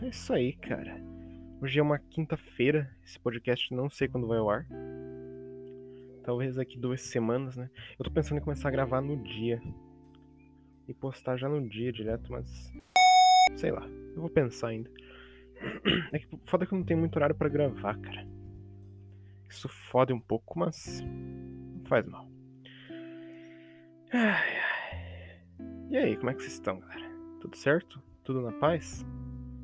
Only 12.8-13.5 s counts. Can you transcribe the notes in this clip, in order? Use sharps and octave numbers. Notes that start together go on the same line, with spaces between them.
F#5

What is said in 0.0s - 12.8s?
É isso aí, cara. Hoje é uma quinta-feira. Esse podcast não sei quando vai ao ar. Talvez daqui duas semanas, né? Eu tô pensando em começar a gravar no dia. E postar já no dia direto, mas